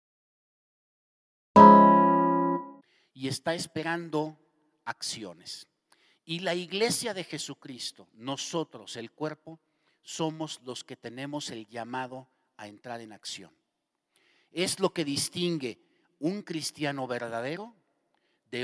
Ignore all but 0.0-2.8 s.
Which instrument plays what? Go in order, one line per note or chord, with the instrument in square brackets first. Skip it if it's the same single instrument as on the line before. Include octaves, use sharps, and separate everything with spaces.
[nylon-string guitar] F3 C#4 E5 [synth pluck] G#3 D#4 [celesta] B5